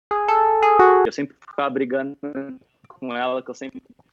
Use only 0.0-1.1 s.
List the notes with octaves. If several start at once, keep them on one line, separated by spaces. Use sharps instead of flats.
G#4
A4
G#4
F#4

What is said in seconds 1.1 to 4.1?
Eu sempre ficava brigando com ela, que eu sempre